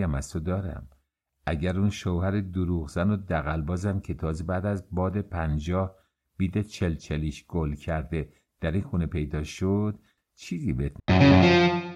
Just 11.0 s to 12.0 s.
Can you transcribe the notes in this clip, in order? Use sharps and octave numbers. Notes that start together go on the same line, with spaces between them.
F#2
C#3
F#2
F3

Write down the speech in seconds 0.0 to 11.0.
هم از تو دارم. اگر اون شوهر دروغزن و دقلبازم که تازه بعد از باد پنجاه بیده چلچلیش گل کرده در این خونه پیدا شد چیزی بهت